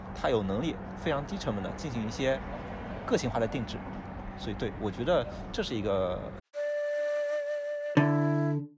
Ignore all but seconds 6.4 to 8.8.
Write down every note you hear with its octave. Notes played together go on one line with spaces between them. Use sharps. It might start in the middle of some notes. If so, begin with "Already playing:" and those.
D5
D3 E4